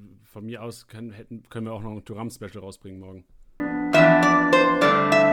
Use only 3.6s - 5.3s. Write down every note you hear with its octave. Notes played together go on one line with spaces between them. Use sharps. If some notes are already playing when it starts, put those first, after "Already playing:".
Already playing: F2 B3 D4
F2 E3 B3 D4 E5
D5
C5
G2 D3 A3 C4 D5
E5